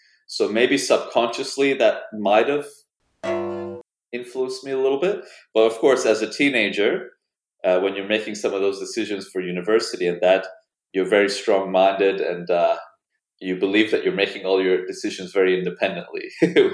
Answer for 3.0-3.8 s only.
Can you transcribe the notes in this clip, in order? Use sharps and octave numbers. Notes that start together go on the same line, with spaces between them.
G2 F#3 F4 C#5 E5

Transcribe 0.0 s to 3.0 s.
So maybe subconsciously that might have